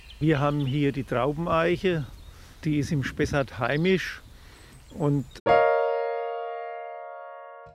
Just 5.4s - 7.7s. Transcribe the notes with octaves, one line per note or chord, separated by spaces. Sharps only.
A#4 C#5 D#5 F5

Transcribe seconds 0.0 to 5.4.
Wir haben hier die Traubeneiche, die ist im Spessart heimisch und